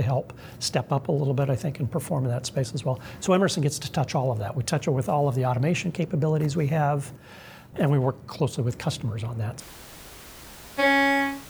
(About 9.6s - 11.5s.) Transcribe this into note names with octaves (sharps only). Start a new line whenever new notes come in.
C#4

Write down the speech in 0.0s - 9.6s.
help step up a little bit, I think, and perform in that space as well. So Emerson gets to touch all of that. We touch it with all of the automation capabilities we have and we work closely with customers on that.